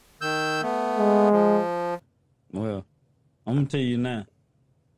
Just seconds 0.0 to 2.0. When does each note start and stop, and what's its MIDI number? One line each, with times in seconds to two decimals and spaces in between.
0.21 0.61 51
0.21 0.61 88
0.21 0.61 91
0.62 1.29 57
0.62 1.29 59
0.99 1.61 56
1.32 1.94 53